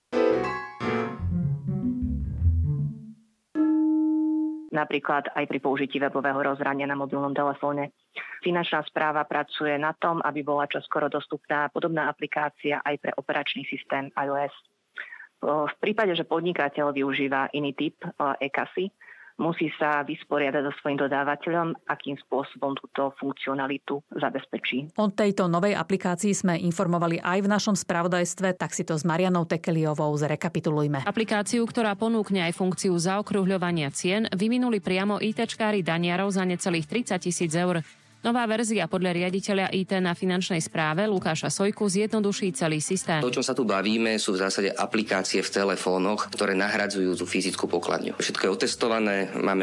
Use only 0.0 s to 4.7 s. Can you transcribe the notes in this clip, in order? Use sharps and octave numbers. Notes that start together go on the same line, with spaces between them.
B3 E4 G4 A4 B4 C5
C2 F#4
G#5 C6 C#6 G#6 B6 E7
A#2 C#3 F#3 A3 B3
F1
F3
C#3
F#3
B3
C#2
D1
E2
D3
A3
D#4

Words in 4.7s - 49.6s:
napríklad aj pri použití webového rozhrania na mobilnom telefóne. Finančná správa pracuje na tom, aby bola čoskoro dostupná podobná aplikácia aj pre operačný systém iOS. V prípade, že podnikateľ využíva iný typ e-kasy, musí sa vysporiadať so svojím dodávateľom, akým spôsobom túto funkcionalitu zabezpečí. O tejto novej aplikácii sme informovali aj v našom spravodajstve, tak si to s Marianou Tekeliovou zrekapitulujme. Aplikáciu, ktorá ponúkne aj funkciu zaokrúhľovania cien, vyvinuli priamo ITčkári Daniarov za necelých 30 tisíc eur. Nová verzia podľa riaditeľa IT na finančnej správe Lukáša Sojku zjednoduší celý systém. To, o čom sa tu bavíme, sú v zásade aplikácie v telefónoch, ktoré nahradzujú tú fyzickú pokladňu. Všetko je otestované, máme